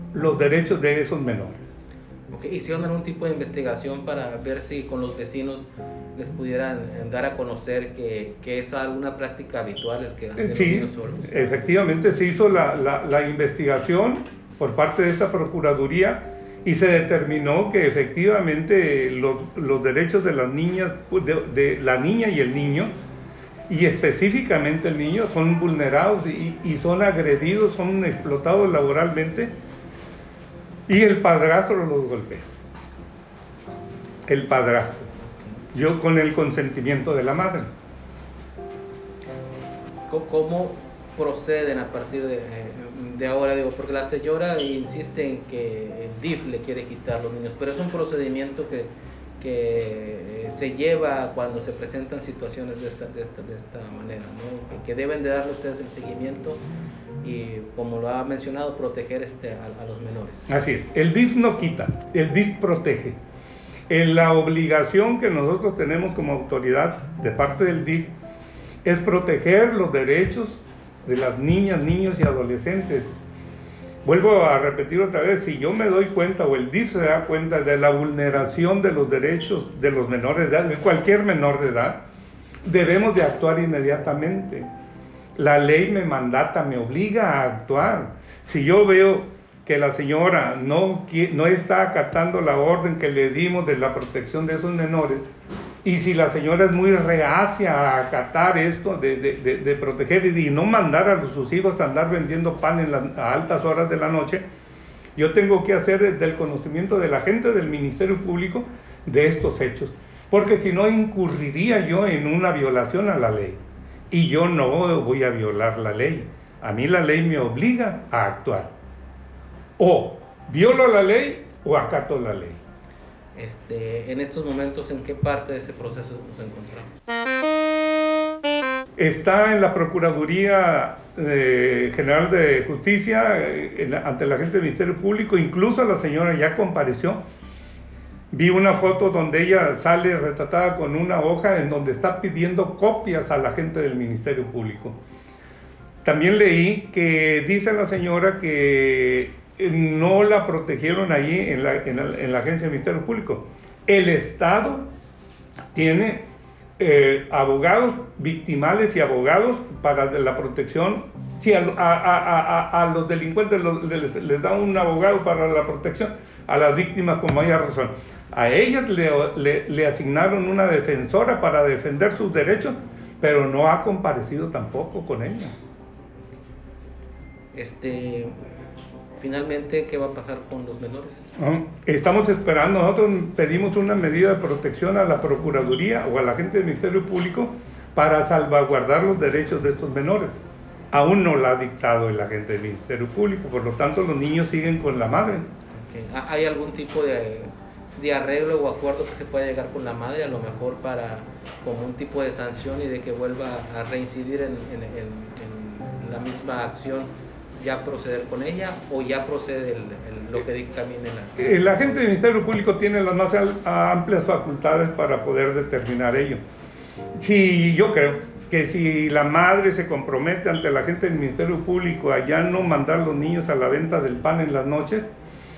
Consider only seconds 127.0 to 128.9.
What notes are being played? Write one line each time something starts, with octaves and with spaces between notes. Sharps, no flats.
A#3
C4
D#4
D4
C4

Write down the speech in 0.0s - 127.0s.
los derechos de esos menores. Okay. ¿Hicieron algún tipo de investigación para ver si con los vecinos les pudieran dar a conocer que, que es alguna práctica habitual el que sí, solos? Efectivamente se hizo la, la, la investigación por parte de esta Procuraduría y se determinó que efectivamente los, los derechos de las niñas, de, de, la niña y el niño, y específicamente el niño, son vulnerados y, y son agredidos, son explotados laboralmente y el padrastro los golpea. El padrastro. Yo con el consentimiento de la madre. ¿Cómo proceden a partir de, de ahora? Digo, porque la señora insiste en que DIF le quiere quitar los niños, pero es un procedimiento que, que se lleva cuando se presentan situaciones de esta, de esta, de esta manera, ¿no? que deben de darle ustedes el seguimiento y, como lo ha mencionado, proteger este, a, los menores. Así es, el DIF no quita, el DIF protege. La obligación que nosotros tenemos como autoridad de parte del DIF es proteger los derechos de las niñas, niños y adolescentes. Vuelvo a repetir otra vez, si yo me doy cuenta o el DIF se da cuenta de la vulneración de los derechos de los menores de edad, de cualquier menor de edad, debemos de actuar inmediatamente. La ley me mandata, me obliga a actuar. Si yo veo que la señora no, no está acatando la orden que le dimos de la protección de esos menores, y si la señora es muy reacia a acatar esto de, de, de, proteger y no mandar a sus hijos a andar vendiendo pan a altas horas de la noche, yo tengo que hacer del conocimiento de la gente del Ministerio Público de estos hechos. Porque si no, incurriría yo en una violación a la ley y yo no voy a violar la ley. A mí la ley me obliga a actuar. O violo la ley o acato la ley. Este, en estos momentos, ¿en qué parte de ese proceso nos encontramos?